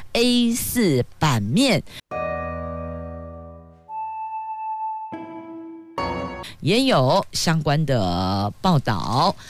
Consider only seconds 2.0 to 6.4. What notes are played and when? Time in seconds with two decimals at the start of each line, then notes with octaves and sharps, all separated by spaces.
2.11 E2 D5 D#5 F#5 D6
3.89 A5
5.13 E4
5.98 B1 F2 B3 C#5 A#5